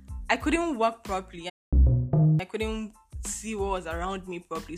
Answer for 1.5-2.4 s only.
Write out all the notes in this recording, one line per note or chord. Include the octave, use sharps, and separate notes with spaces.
C2
B2
D#3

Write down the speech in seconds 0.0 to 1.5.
I couldn't walk properly.